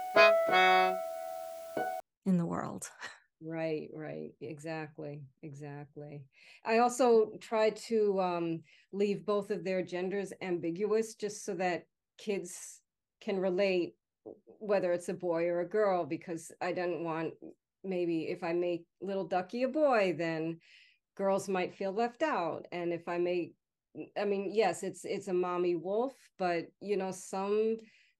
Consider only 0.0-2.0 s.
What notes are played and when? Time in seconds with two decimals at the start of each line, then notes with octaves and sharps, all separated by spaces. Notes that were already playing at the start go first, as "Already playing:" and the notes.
Already playing: F#5
0.16 G#3 G#4 E5
0.49 F#3 F#4 F#5
1.77 F#5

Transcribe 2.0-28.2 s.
in the world Right, right. Exactly, exactly. I also try to um, leave both of their genders ambiguous just so that kids can relate whether it's a boy or a girl because I don't want maybe if I make little ducky a boy then girls might feel left out. And if I make I mean yes it's it's a mommy wolf but you know some